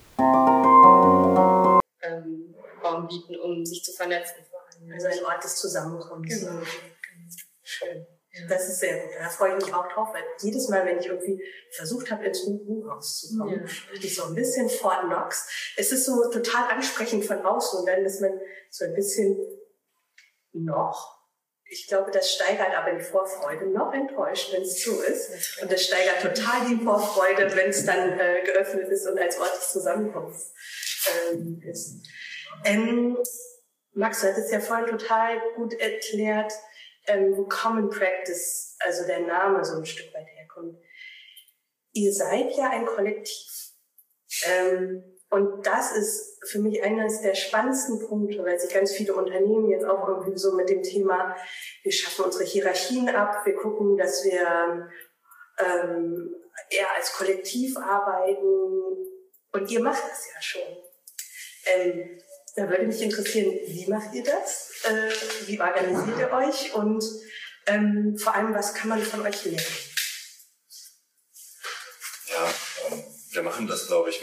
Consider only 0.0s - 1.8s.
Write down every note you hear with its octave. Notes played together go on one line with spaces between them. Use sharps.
C3
D6
A#4
C5
F#3
F#2
F5
F#3
C5